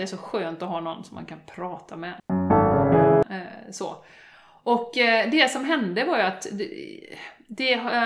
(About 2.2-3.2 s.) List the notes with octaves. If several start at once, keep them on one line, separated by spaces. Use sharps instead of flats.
F#2
G#1 A4
C#3
E3 G#4